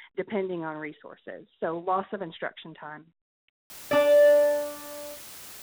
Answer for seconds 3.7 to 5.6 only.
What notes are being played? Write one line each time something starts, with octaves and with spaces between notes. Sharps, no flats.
D4 D5